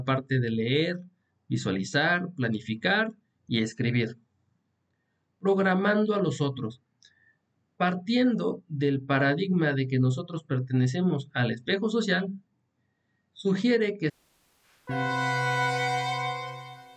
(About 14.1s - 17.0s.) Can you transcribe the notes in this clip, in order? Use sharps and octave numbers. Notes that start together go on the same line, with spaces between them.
C3 F#4 B4 C5 F5 F#5